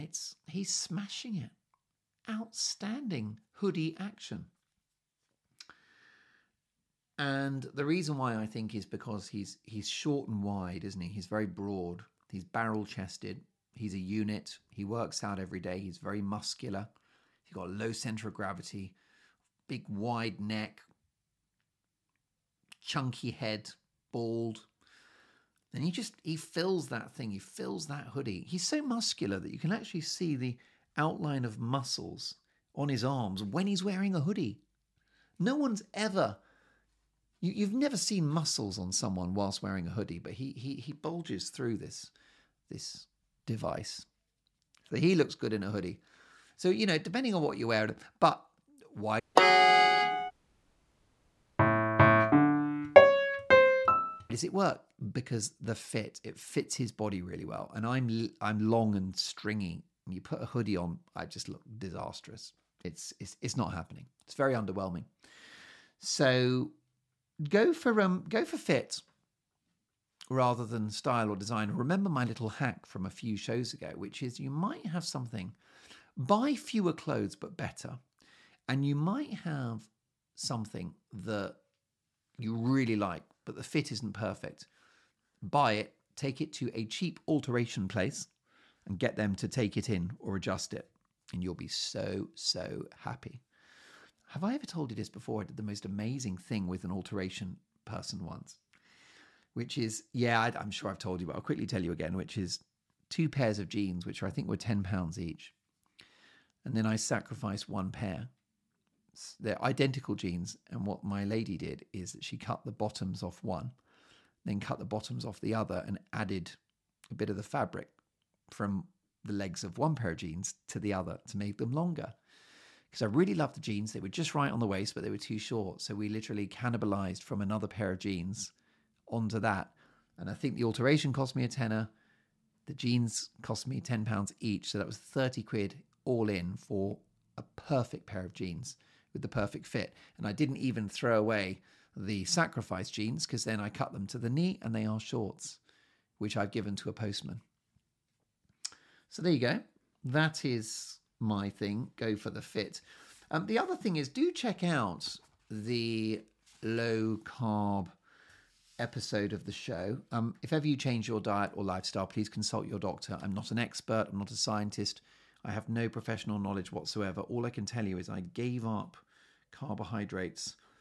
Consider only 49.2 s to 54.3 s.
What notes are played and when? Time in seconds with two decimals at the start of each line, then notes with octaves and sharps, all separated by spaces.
49.37 F#3 G#4 F#5
51.59 A2
51.99 A2
52.32 D3
52.96 C#5
53.50 C5
53.88 E6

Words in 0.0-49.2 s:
it's he's smashing it. Outstanding hoodie action. And the reason why I think is because he's he's short and wide, isn't he? He's very broad. He's barrel chested. He's a unit. He works out every day. He's very muscular. He's got a low center of gravity, big wide neck, chunky head, bald. And he just he fills that thing. He fills that hoodie. He's so muscular that you can actually see the outline of muscles on his arms when he's wearing a hoodie. No one's ever you, have never seen muscles on someone whilst wearing a hoodie, but he he he bulges through this this device. So he looks good in a hoodie. So you know, depending on what you wear, but why